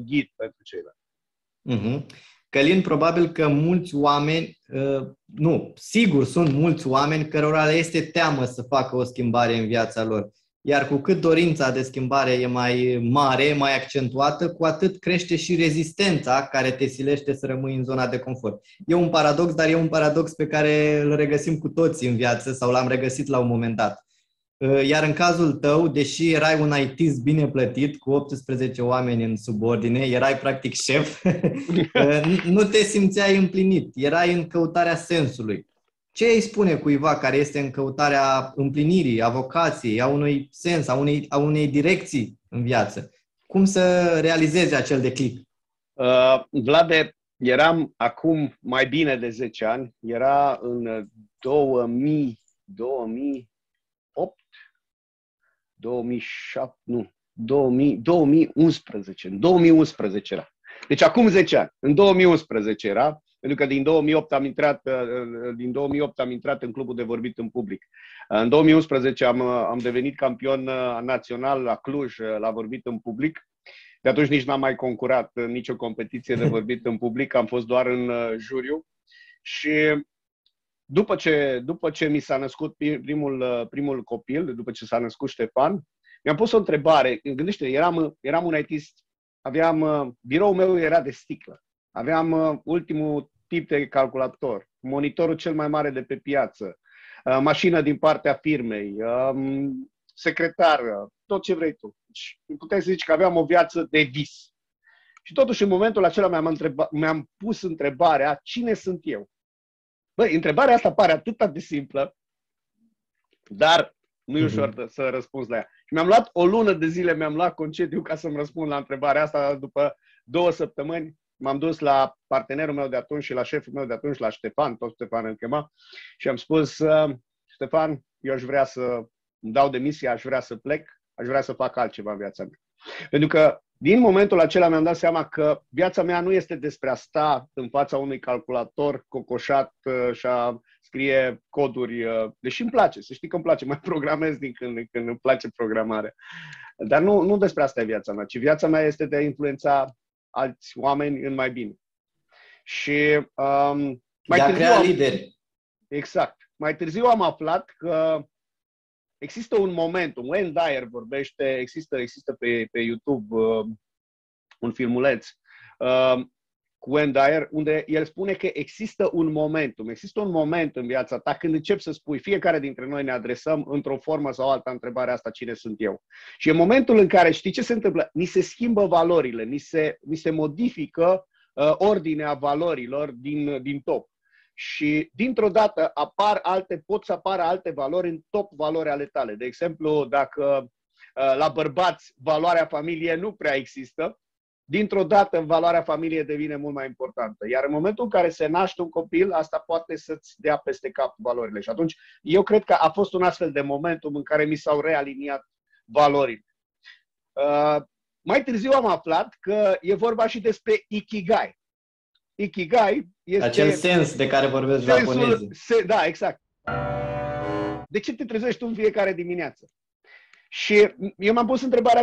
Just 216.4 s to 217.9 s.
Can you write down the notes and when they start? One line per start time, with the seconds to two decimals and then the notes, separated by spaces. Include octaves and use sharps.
216.67 C#2 B2 D3 B3 B4 D5 F6
217.36 G#2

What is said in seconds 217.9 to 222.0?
De ce te trezești tu în fiecare dimineață? Și eu m-am pus întrebarea